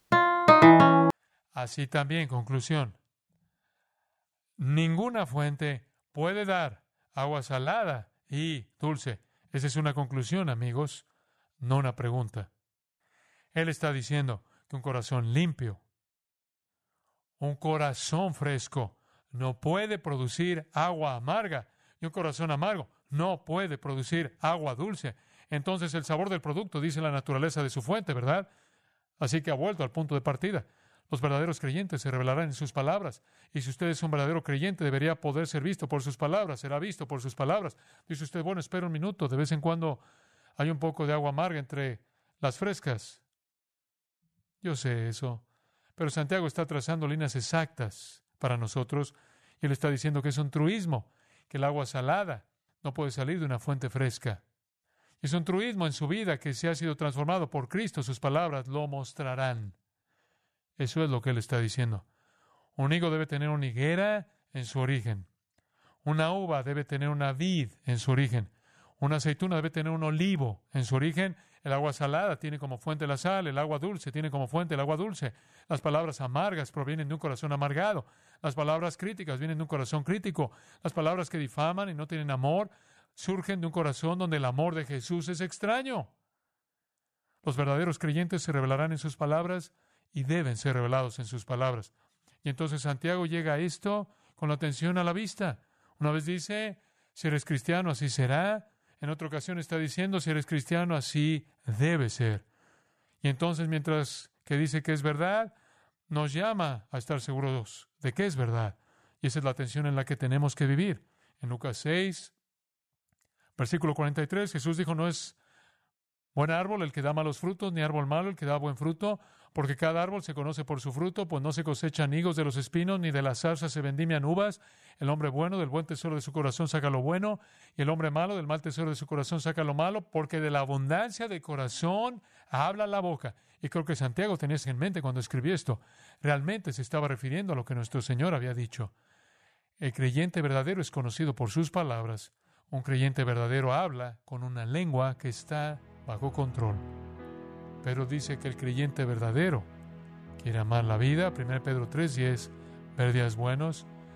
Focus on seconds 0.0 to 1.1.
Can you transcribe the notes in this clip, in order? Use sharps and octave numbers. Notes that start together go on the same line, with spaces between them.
F4
D#4
E3
C#4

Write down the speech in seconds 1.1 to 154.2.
Así también, conclusión. Ninguna fuente puede dar agua salada y dulce. Esa es una conclusión, amigos, no una pregunta. Él está diciendo que un corazón limpio, un corazón fresco, no puede producir agua amarga y un corazón amargo no puede producir agua dulce. Entonces el sabor del producto dice la naturaleza de su fuente, ¿verdad? Así que ha vuelto al punto de partida. Los verdaderos creyentes se revelarán en sus palabras. Y si usted es un verdadero creyente, debería poder ser visto por sus palabras, será visto por sus palabras. Dice usted, bueno, espera un minuto, de vez en cuando hay un poco de agua amarga entre las frescas. Yo sé eso. Pero Santiago está trazando líneas exactas para nosotros y él está diciendo que es un truismo, que el agua salada no puede salir de una fuente fresca. Es un truismo en su vida que se ha sido transformado por Cristo. Sus palabras lo mostrarán. Eso es lo que él está diciendo. Un higo debe tener una higuera en su origen. Una uva debe tener una vid en su origen. Una aceituna debe tener un olivo en su origen. El agua salada tiene como fuente la sal, el agua dulce tiene como fuente el agua dulce. Las palabras amargas provienen de un corazón amargado. Las palabras críticas vienen de un corazón crítico. Las palabras que difaman y no tienen amor surgen de un corazón donde el amor de Jesús es extraño. Los verdaderos creyentes se revelarán en sus palabras y deben ser revelados en sus palabras. Y entonces Santiago llega a esto con la atención a la vista. Una vez dice, si eres cristiano, así será. En otra ocasión está diciendo, si eres cristiano, así debe ser. Y entonces, mientras que dice que es verdad, nos llama a estar seguros de que es verdad. Y esa es la tensión en la que tenemos que vivir. En Lucas 6, versículo 43, Jesús dijo, no es buen árbol el que da malos frutos, ni árbol malo el que da buen fruto, porque cada árbol se conoce por su fruto, pues no se cosechan higos de los espinos, ni de las zarzas se vendimian uvas. El hombre bueno del buen tesoro de su corazón saca lo bueno, y el hombre malo del mal tesoro de su corazón saca lo malo, porque de la abundancia del corazón habla la boca. Y creo que Santiago tenía eso en mente cuando escribió esto. Realmente se estaba refiriendo a lo que nuestro Señor había dicho. El creyente verdadero es conocido por sus palabras. Un creyente verdadero habla con una lengua que está bajo control. Pero dice que el creyente verdadero quiere amar la vida, 1 Pedro 3:10, ver días buenos,